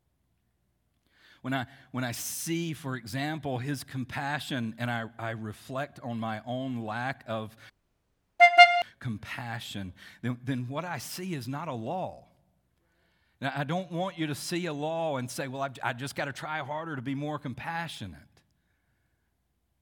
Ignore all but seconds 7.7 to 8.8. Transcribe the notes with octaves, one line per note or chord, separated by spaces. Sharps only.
F5
F5